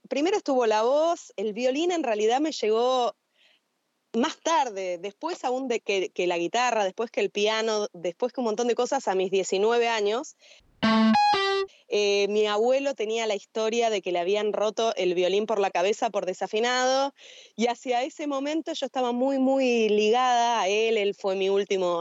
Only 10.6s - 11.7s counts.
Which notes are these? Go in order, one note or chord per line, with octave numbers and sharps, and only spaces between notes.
A3
G#5
G4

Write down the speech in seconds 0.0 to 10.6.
Primero estuvo la voz, el violín en realidad me llegó más tarde, después aún de que, la guitarra, después que el piano, después que un montón de cosas a mis 19 años,